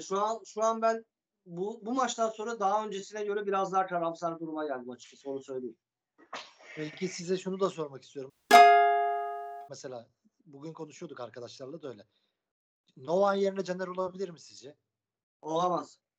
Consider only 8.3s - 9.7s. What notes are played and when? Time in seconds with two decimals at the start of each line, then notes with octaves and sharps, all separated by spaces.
8.51 G#4 F5 D#6